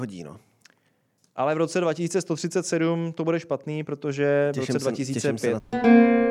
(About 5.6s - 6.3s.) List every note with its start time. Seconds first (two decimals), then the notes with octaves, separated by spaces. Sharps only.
5.73 B3
5.84 A#3 C4